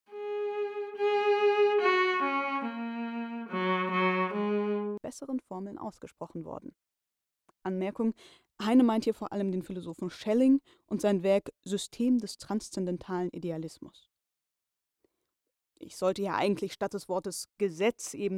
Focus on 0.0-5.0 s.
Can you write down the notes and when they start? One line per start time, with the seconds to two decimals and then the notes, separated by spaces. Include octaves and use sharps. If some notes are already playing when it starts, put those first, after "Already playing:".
0.12 G#4
0.96 G#4
1.81 F#4
2.23 C#4
2.65 A#3
3.49 F#3
3.91 F#3
4.33 G#3